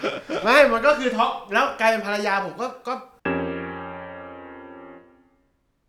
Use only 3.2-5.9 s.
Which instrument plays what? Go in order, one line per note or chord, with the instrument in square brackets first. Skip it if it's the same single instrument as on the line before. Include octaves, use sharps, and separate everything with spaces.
[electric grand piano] F2 C#4 G4 A#4 G#6 E7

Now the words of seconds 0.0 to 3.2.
ไม่มันก็คือท็อปแล้วกลายเป็นภรรยาผมก็ก็